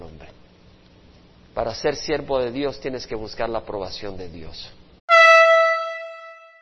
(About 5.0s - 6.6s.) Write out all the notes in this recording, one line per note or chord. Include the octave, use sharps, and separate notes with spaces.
E5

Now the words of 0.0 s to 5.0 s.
hombre. Para ser siervo de Dios tienes que buscar la aprobación de Dios,